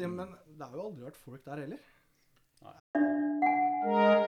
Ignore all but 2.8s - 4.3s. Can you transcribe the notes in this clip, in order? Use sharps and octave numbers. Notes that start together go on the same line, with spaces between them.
D4 D5 E5
F#5 G#5
G#3 A#4